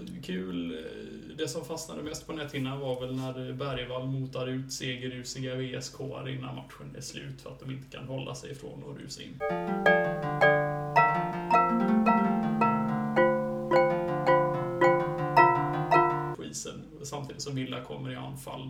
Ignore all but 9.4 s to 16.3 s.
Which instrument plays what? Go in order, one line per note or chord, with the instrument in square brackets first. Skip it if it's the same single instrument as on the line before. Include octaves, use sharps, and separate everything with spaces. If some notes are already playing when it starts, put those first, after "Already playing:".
Already playing: [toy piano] A4 D5 G5
[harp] F3
G3
[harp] F3 [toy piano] A4 D5 G5
[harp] D#3
D3
[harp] D3 [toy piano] A4 D5 G5
[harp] D#3 [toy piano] A#4 F5 A#5
[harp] D#3
F3
F3
[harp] C4 [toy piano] A#4 F5 A#5
[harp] A#3
G3
A3
[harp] G3 [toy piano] A#4 F5 A#5
[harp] G3
F3
D#3
[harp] C3 [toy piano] A#4 F5 A#5
[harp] D3
[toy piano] F4 C5 G5
[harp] D#3 [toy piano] F4 C5 G5
[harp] F3
D3
[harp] D3 [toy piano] F4 C5 G5
[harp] C3
[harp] D3 [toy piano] F4 C5 G5
[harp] D#3
D3
[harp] C3 [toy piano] F4 A#4 F5 A#5
[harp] D3
D#3
[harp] D3 [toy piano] F4 A#4 F5 A#5
[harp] D3